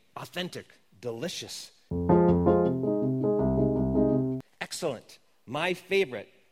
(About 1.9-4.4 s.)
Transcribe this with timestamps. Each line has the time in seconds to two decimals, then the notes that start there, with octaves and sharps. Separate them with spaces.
1.91 F2
2.09 F3 G#3 F4 C5
2.28 F2
2.46 F3 G#3 F4 C5
2.65 C3
2.83 G#3 D#4
3.02 C3
3.20 G#3 D#4
3.39 C2
3.56 C3 G#3 D#4
3.75 C2
3.94 C3 G#3 D#4
4.12 C3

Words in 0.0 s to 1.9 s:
authentic, delicious,